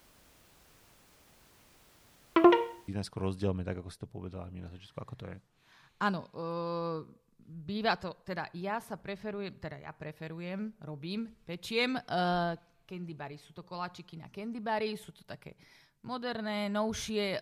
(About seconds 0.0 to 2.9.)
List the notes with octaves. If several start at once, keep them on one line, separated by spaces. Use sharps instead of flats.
E4
F4
A#4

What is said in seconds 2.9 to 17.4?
ich najskôr rozdielme, tak ako si to povedala mi na začiatku, ako to je. Áno, uh, býva to, teda ja sa preferujem, teda ja preferujem, robím, pečiem uh, candy bary. Sú to koláčiky na candy bary, sú to také moderné, novšie